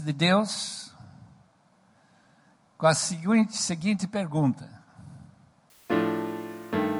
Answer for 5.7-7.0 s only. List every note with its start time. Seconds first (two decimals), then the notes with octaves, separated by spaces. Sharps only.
5.90 A2 F3 A3 D4 F4
6.73 G2 D#3 A3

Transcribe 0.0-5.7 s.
de Deus, com a seguinte, seguinte pergunta: